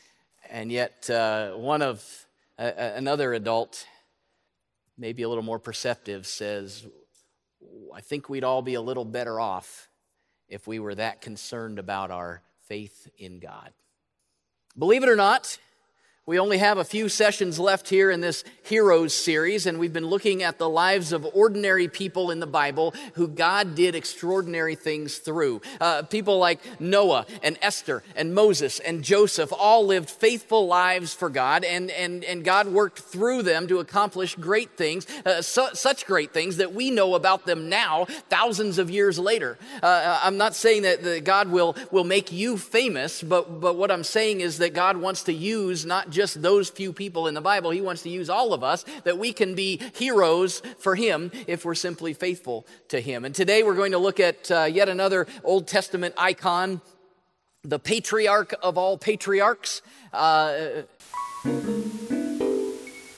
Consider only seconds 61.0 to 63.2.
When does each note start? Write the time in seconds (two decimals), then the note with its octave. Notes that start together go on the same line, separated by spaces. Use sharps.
61.14 B5 C#6
61.44 C#3 B3 C#4 D4 F4 A#4
61.64 G#3 A3 A#4
62.10 B3 C#4 D4 E4
62.40 C4 D#4 G4 A4 B4
62.87 C#7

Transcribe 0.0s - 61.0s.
And yet, uh, one of another adult, maybe a little more perceptive, says, I think we'd all be a little better off if we were that concerned about our faith in God. Believe it or not, we only have a few sessions left here in this Heroes series, and we've been looking at the lives of ordinary people in the Bible who God did extraordinary things through. Uh, people like Noah and Esther and Moses and Joseph all lived faithful lives for God, and, and, and God worked through them to accomplish great things, uh, su- such great things that we know about them now, thousands of years later. Uh, I'm not saying that, that God will, will make you famous, but, but what I'm saying is that God wants to use not just those few people in the Bible. He wants to use all of us that we can be heroes for Him if we're simply faithful to Him. And today we're going to look at uh, yet another Old Testament icon, the patriarch of all patriarchs, uh,